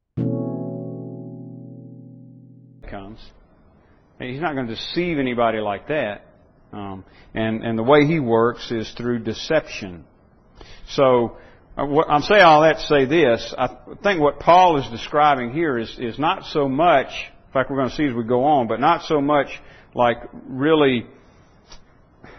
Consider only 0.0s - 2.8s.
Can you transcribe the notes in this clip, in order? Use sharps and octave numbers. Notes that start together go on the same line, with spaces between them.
B2 E3 A3 C4 C#4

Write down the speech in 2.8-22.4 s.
comes. He's not going to deceive anybody like that. Um, and and the way he works is through deception. So uh, I'm saying all that to say this. I think what Paul is describing here is is not so much. In fact, we're going to see as we go on, but not so much like really